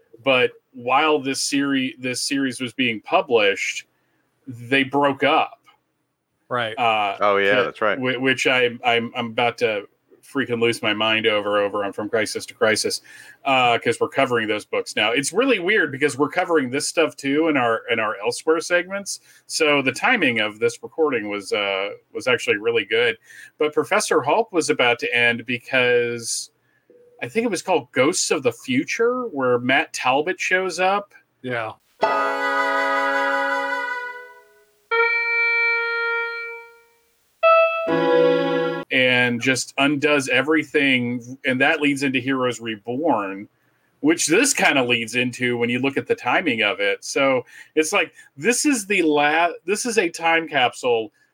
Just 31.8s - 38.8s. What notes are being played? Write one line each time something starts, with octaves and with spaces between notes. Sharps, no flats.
C#4 G#4 B4 E5 A5 D#6
A#4
E5
E3 C#4 E4 F4 B4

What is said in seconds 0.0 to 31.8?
but while this series this series was being published, they broke up. right. Uh, oh yeah to- that's right whi- which I I'm I'm about to freaking lose my mind over over on From Crisis to Crisis because we're covering those books now. It's really weird because we're covering this stuff too in our in our elsewhere segments. So the timing of this recording was uh was actually really good. But Professor Hulk was about to end because I think it was called Ghosts of the Future, where Matt Talbot shows up yeah.